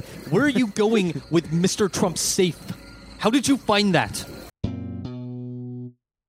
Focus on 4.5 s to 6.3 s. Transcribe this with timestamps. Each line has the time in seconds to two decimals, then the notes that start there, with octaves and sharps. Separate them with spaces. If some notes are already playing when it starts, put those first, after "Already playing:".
4.63 F#2 A#2 C4
5.04 B2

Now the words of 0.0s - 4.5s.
where are you going with Mr. Trump's safe? How did you find that?